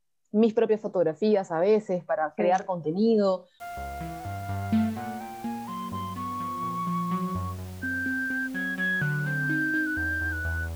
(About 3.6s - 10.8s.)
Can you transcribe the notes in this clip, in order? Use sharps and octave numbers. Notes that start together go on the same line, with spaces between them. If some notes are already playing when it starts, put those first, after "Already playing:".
Already playing: F5
C#2
E3
F#5
G2 F5
G2
A3
A#2 F#5
A#2 G5
A#3 G#5
F#3 C6
G2 C6
B3 C#6
F3
A#2
F3
F#3
F#2
F#2
C4 G6
C4
C4
F#3 G#6
F#3 G#6
D3 F#6
C4 G6
D#4
D#4
F#6
E2 G6
E2
F#6
E2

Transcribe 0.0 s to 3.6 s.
mis propias fotografías a veces para crear contenido,